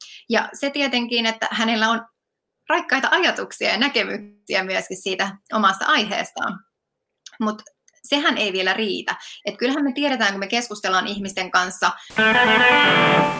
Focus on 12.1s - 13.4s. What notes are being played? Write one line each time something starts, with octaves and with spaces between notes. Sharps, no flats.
A3
B3
A3
B3
D4
E2 D3 G3